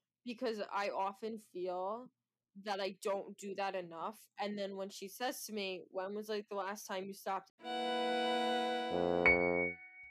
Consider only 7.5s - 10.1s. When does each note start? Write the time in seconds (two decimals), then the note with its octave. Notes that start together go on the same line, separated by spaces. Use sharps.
7.63 A#3 E4 B4 F#5
8.92 F2
9.26 C#7